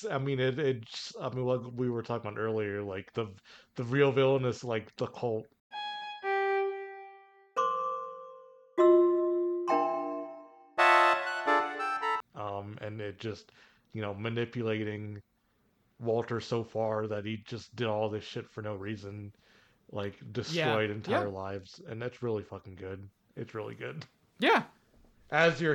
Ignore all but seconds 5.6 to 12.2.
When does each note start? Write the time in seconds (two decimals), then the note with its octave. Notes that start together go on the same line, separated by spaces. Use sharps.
5.73 G#5
6.23 G4
7.56 A#4 C5 C6 D6
8.78 F4 F#4 D#5 C6 E6
9.68 D4 A#4 E5 G5 A#5 C6
10.78 F4 C#5 D#5 E5 F#5 A5
11.26 F#6
11.46 D4 F4 G#4 A4 D5
11.60 F#5
11.79 G5 E6
12.02 A4 A#5 B5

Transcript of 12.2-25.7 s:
um and it just you know, manipulating Walter so far that he just did all this shit for no reason, like destroyed Yeah. entire Yeah. lives, and that's really fucking good. It's really good Yeah. as you're